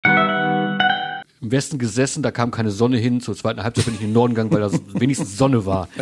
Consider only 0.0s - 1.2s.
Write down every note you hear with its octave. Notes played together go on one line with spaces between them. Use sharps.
D#3 G3 B3 F#5
E5
F#5
F#5
G5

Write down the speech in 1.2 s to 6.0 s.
im Westen gesessen, da kam keine Sonne hin. Zur zweiten Halbzeit bin ich in den Norden gegangen, weil da wenigstens Sonne war.